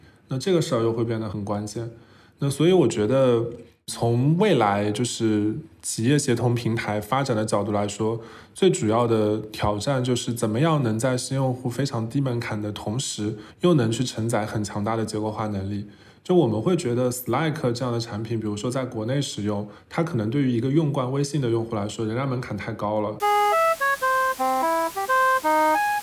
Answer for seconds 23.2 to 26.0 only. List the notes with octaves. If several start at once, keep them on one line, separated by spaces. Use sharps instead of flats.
G#4
E5
C#5
C5
C4
E4
G4
C5
D#4
G#5